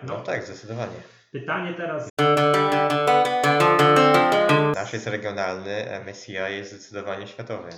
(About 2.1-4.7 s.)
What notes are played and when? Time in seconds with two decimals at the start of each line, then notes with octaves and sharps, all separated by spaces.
2.19 D3
2.37 D3
2.54 G3
2.72 D3
2.90 D3
3.07 B3
3.25 B3
3.43 D3
3.60 F3
3.79 D3
3.96 C4
4.14 F3
4.32 G#3
4.49 D3